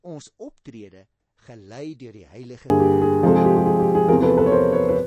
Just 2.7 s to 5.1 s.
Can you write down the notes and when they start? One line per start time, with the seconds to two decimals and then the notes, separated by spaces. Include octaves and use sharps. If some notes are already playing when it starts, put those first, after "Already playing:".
Already playing: G2 D3 G3 A#3 G#4
2.80 G4
3.02 G#4
3.23 C3 F3 G#3 A4
3.35 G#4
3.45 G4
3.56 G4
3.66 G#4
3.80 G4
3.95 G#4
4.08 E2 C3 F3 G#4 A#4
4.22 A4 B4
4.38 A4 B4
4.46 C#5
4.51 A#4 C5
4.73 B4 C#5
4.89 B4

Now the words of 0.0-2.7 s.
ons optrede gelei deur die Heilige